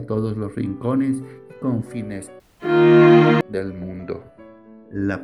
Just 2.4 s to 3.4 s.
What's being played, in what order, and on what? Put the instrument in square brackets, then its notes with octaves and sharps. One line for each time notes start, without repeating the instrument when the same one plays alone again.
[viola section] D#3 A#3 F4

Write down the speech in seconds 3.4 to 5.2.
del mundo. La